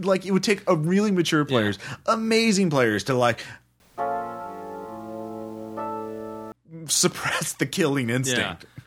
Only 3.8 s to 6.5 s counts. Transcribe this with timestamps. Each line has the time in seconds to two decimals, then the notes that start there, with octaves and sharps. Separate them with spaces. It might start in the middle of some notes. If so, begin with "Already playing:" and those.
3.97 A#2 F3 C#4 F4 A4
4.43 G2
4.87 A2
5.77 D4 A4 E5